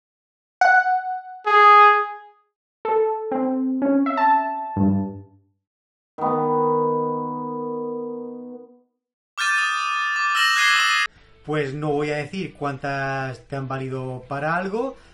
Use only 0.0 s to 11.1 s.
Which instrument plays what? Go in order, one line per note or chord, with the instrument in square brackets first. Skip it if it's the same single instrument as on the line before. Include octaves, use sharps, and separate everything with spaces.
[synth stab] F#5
[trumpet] G#4
[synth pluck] A4
C4
C#4
E5
A5
G2
[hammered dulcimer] D#3 B3
[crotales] D6 F6 G6 A6 D#7
D#6
D6
E6 F6 A#6 E7 F#7
F#6 G#6 C7 D#7 G7
D6 D#6 D#7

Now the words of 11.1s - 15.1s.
Pues no voy a decir cuántas te han valido para algo,